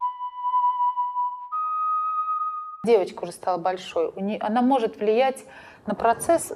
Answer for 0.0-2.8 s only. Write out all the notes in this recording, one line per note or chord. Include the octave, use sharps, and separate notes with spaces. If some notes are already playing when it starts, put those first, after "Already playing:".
B5
D#6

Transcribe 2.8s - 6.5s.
девочка уже стала большой, у нее, она может влиять на процесс,